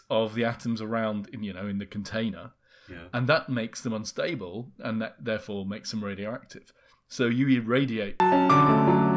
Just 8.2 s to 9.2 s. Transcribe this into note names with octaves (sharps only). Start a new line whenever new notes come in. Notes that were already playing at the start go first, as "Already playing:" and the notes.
Already playing: F#3 A5
C#4
D3 D6
A3
F#3